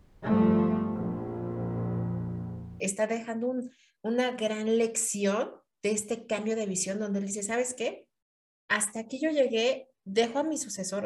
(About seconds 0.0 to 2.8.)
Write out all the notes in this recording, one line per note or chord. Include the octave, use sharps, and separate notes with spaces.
G1 F3 G3 A3
A#1 F2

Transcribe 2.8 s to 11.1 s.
está dejando una gran lección de este cambio de visión donde él dice, ¿sabes qué? Hasta aquí yo llegué, dejo a mi sucesor,